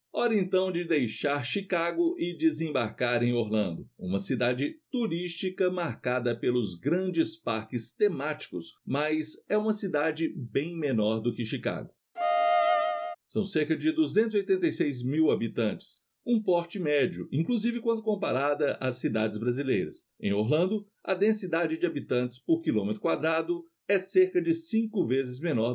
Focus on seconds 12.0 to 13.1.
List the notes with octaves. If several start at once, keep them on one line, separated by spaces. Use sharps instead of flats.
D#5 F5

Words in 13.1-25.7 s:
São cerca de 286 mil habitantes, um porte médio, inclusive quando comparada às cidades brasileiras. Em Orlando, a densidade de habitantes por quilômetro quadrado é cerca de cinco vezes menor